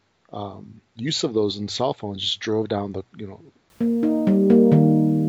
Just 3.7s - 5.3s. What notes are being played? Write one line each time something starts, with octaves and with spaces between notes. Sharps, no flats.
A#3
D#4
G3
A#3
D#3